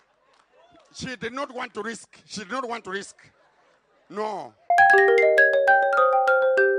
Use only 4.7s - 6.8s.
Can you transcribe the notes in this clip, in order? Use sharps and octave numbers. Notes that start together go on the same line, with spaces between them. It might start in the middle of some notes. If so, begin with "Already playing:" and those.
Already playing: F5
G5 G#6
G#6
G4 A#6
A#4
D#5 C7
C#5 G#6
C#5
G5 G6
C#5
F6
C5 D#6
G5
C5 F6
C5
G4 G6